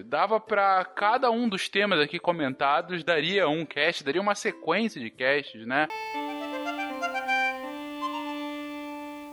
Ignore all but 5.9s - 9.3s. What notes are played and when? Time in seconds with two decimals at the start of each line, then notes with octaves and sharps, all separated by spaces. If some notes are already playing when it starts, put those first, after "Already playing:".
Already playing: A4
6.14 D4 A5
6.27 G5
6.40 E5
6.52 C5
6.65 F5
6.77 G5
6.89 C4
7.01 F5
7.14 G5
7.26 C4 G5
7.64 D4
8.01 C6
8.13 A#5
8.26 A5